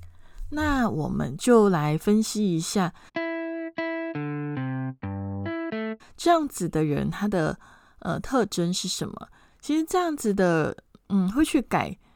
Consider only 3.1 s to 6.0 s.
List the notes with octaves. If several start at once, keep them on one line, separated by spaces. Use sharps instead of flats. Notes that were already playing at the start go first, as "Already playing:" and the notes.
E4
E4
D3
C3
G2
E4
A3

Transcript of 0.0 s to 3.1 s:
那我们就来分析一下